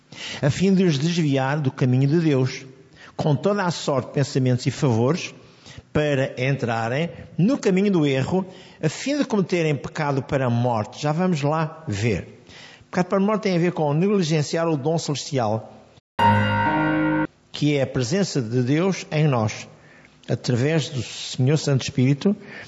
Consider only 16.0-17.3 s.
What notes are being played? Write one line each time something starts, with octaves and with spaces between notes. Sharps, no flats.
G#1 A#5
D#3